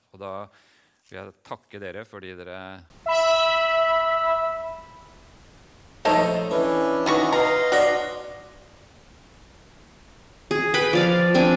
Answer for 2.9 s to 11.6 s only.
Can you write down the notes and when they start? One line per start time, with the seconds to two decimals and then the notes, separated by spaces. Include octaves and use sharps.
3.06 E5 B5
6.05 A#1 A3 D#4 A4 C5 C#5 D#5
6.51 E3 C#4 D4 E4
7.06 D#3 B3 F#4 C#6
7.33 B2 D#5 F5 A#5 C6
7.72 D4 F#4 C#5 D5
10.51 G#4
10.74 B4 G5 B5
10.93 F3 D5 F5
11.34 C4 D4 G#5